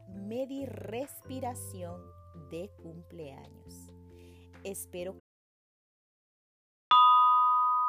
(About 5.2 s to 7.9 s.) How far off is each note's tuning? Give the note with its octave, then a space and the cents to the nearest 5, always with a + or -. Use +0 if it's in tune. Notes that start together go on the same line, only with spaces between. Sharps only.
B5 +10 D#6 +0